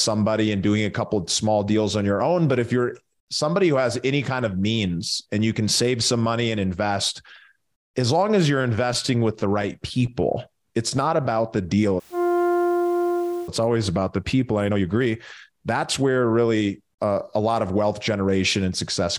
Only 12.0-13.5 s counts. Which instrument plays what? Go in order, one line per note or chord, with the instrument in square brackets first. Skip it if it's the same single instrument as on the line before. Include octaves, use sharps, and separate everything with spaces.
[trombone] F4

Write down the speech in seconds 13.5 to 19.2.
It's always about the people. I know you agree. That's where really uh, a lot of wealth generation and success